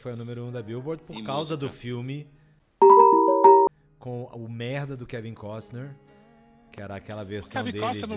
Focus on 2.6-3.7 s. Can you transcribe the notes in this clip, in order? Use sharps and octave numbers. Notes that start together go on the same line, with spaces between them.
G4 A#5
B5
A#4 A#5
E4
C#5
G4 A#5